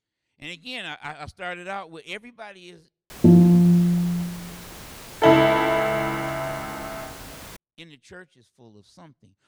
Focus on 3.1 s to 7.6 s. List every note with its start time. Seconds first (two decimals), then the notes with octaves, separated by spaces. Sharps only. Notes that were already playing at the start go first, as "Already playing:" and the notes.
3.24 F3
5.22 C#2 E4 A4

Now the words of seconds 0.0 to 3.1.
And again, I, I started out with everybody is